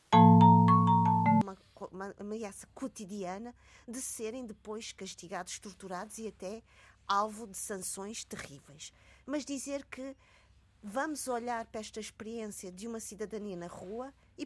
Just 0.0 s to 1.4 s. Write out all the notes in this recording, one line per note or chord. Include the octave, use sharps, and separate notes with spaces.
A2 F3 A#3 A5
A#5
C#6
A#5
A5
D3 A3